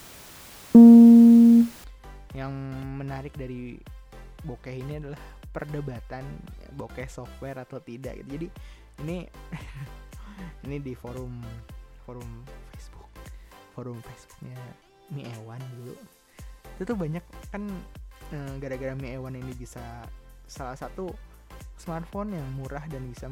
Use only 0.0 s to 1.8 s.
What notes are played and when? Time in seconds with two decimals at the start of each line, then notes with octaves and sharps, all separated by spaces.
0.75 A#3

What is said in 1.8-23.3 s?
Yang menarik dari bokeh ini adalah perdebatan bokeh software atau tidak gitu. Jadi ini ini di forum forum Facebook. Forum Facebooknya Mi Ewan dulu. Itu tuh banyak kan eh, gara-gara Mi Ewan ini bisa salah satu smartphone yang murah dan bisa